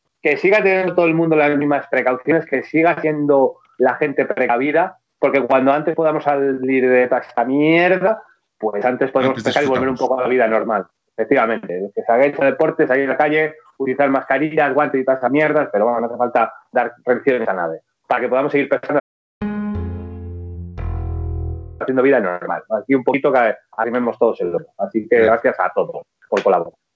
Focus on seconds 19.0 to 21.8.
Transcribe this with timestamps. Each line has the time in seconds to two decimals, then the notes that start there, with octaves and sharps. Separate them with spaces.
19.42 G#3
19.75 F2
20.78 E1